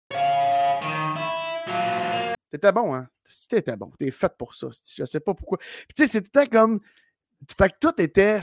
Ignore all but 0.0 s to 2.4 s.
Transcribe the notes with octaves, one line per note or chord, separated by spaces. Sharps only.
C#5 F5
D#3
E4
F#3 F4
A#3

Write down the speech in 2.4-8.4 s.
T'étais bon, hein? T'étais bon. T'es fait pour ça. Je sais pas pourquoi. Tu sais, c'était comme. Fait que tout était.